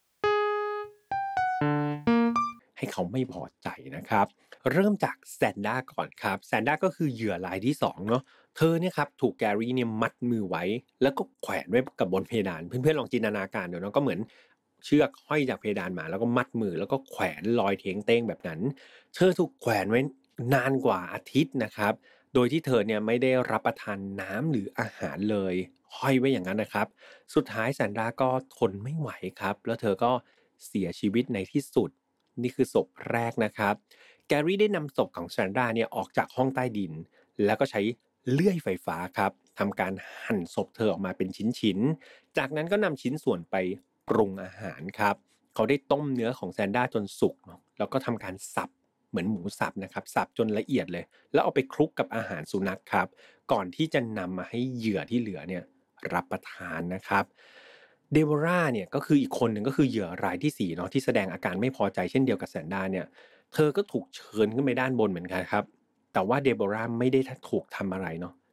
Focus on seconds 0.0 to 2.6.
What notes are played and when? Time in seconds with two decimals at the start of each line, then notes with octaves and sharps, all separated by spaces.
0.24 G#4
1.11 G5
1.37 F#5
1.61 D3
2.07 A#3
2.36 D6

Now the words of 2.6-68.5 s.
ให้เขาไม่พอใจนะครับ เริ่มจากแซนด้าก่อนครับแซนด้าก็คือเหยื่อรายที่2เนาะ เธอเนี่ยครับถูกแกรี่เนี่ยมัดมือไว้แล้วก็แขวนไว้กับบนเพดาน เพื่อนๆลองจินตนาการดูเนาะก็เหมือนเชือกห้อยจากเพดานมา แล้วก็มัดมือแล้วก็แขวนลอยเทงเต้งแบบนั้นเธอถูกแขวนไว้นานกว่าอาทิตย์นะครับโดยที่เธอเนี่ยไม่ได้รับประทานน้ำหรืออาหารเลยห้อยไว้อย่างนั้นนะครับสุดท้ายแซนดราก็ทนไม่ไหวครับ แล้วเธอก็เสียชีวิตในที่สุดนี่คือศพแรกนะครับแกรี่ได้นำศพของแซนดราเนี่ยออกจากห้องใต้ดินแล้วก็ใช้เลื่อยไฟฟ้าครับทำการหั่นศพเธอออกมาเป็นชิ้นๆ จากนั้นก็นำชิ้นส่วนไปปรุงอาหารครับเขาได้ต้มเนื้อของแซนด้าจนสุกแล้วก็ทำการสับเหมือนหมูสับนะครับสับจนละเอียดเลย แล้วเอาไปคลุกกับอาหารสุนัขครับก่อนที่จะนำมาให้เหยื่อที่เหลือเนี่ยรับประทานนะครับเดโบราเนี่ยก็คืออีกคนหนึ่งก็คือเหยื่อรายที่สี่เนาะที่แสดงอาการไม่พอใจเช่นเดียวกับแซนด้าเนี่ยเธอก็ถูกเชิญขึ้นไปด้านบนเหมือนกันครับแต่ว่าเดโบราไม่ได้ถูกทำอะไรเนาะ